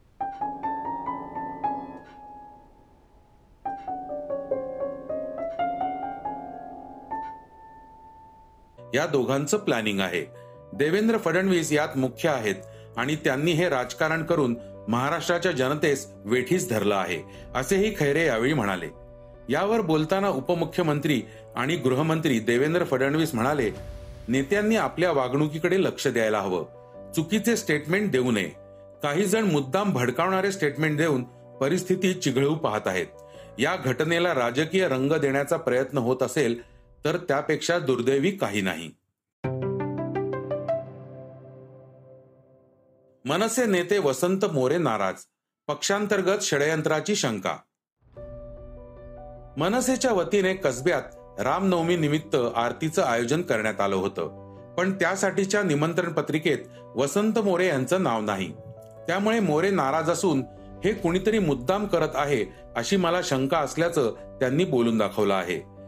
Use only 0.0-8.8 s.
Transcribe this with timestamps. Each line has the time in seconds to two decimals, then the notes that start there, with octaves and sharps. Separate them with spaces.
0.21 G5
0.41 G#5
0.63 A5
0.85 A#5
1.06 B5
1.35 A5
1.64 G#5
3.65 G5
3.88 F#5
4.09 D5
4.30 C#5
4.51 C5
4.80 C#5
5.09 D#5
5.38 E5
5.59 F5
5.81 F#5
6.03 G5
6.25 G#5
7.11 A5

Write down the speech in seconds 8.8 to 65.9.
या दोघांचं प्लॅनिंग आहे. देवेंद्र फडणवीस यात मुख्य आहेत आणि त्यांनी हे राजकारण करून महाराष्ट्राच्या जनतेस वेठीस धरलं आहे असेही खैरे यावेळी म्हणाले. यावर बोलताना उपमुख्यमंत्री आणि गृहमंत्री देवेंद्र फडणवीस म्हणाले नेत्यांनी आपल्या वागणुकीकडे लक्ष द्यायला हवं. चुकीचे स्टेटमेंट देऊ नये. काही जण मुद्दाम भडकावणारे स्टेटमेंट देऊन परिस्थिती चिघळू पाहत आहेत. या घटनेला राजकीय रंग देण्याचा प्रयत्न होत असेल तर त्यापेक्षा दुर्दैवी काही नाही. मनसे नेते वसंत मोरे नाराज. पक्षांतर्गत षडयंत्राची शंका. मनसेच्या वतीने कसब्यात रामनवमी निमित्त आरतीचं आयोजन करण्यात आलं होतं. पण त्यासाठीच्या निमंत्रण पत्रिकेत वसंत मोरे यांचं नाव नाही. त्यामुळे मोरे नाराज असून हे कुणीतरी मुद्दाम करत आहे अशी मला शंका असल्याचं त्यांनी बोलून दाखवलं आहे.